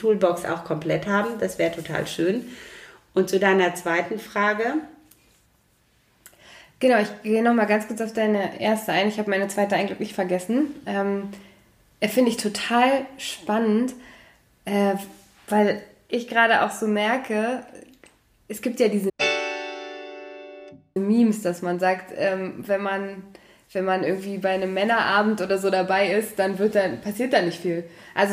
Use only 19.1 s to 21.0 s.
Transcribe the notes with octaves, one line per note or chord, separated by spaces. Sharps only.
D4 F#4 G4 A4 F#5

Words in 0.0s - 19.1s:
Toolbox auch komplett haben. Das wäre total schön. Und zu deiner zweiten Frage. Genau, ich gehe nochmal ganz kurz auf deine erste ein. Ich habe meine zweite eigentlich nicht vergessen. Ähm, Finde ich total spannend, äh, Weil ich gerade auch so merke, es gibt ja diese